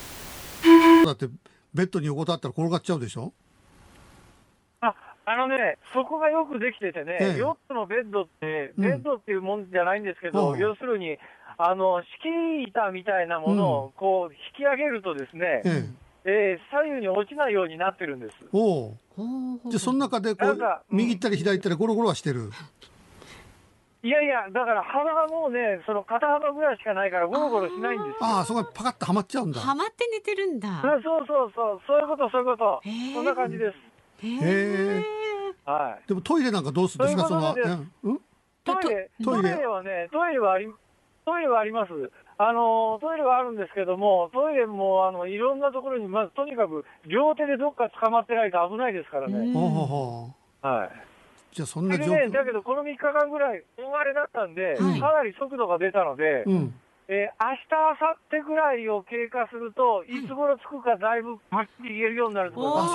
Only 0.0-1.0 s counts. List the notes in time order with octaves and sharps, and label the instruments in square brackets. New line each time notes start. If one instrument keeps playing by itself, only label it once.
[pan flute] E4
E4